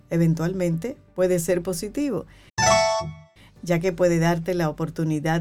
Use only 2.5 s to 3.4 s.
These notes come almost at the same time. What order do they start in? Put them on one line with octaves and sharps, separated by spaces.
A5 F#5 E5 C#6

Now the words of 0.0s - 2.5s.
eventualmente puede ser positivo,